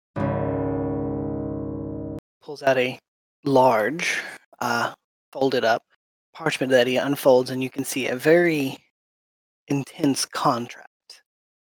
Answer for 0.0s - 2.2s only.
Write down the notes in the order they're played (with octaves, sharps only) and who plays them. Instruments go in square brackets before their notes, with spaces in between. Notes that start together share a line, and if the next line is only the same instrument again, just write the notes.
[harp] G#1 C#2